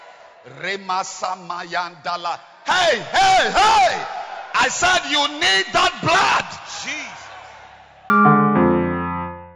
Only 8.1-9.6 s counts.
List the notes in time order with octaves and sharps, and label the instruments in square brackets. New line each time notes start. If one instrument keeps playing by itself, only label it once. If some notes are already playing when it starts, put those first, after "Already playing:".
Already playing: [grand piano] G#3 [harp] D6 F6
[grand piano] D3
F2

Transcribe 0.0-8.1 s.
Remasa mayandala. Hey, hey, hey! I said you need that blood. Jesus.